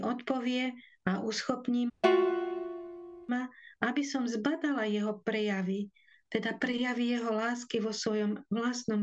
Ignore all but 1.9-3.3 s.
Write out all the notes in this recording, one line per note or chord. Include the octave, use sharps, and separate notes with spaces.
F4 F#4 E5